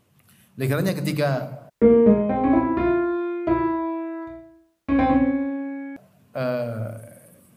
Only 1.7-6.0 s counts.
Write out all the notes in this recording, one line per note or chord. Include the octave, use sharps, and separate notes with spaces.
A#3
G#3
C4
C#4
E4
F4
E4
C#4
C4
C#4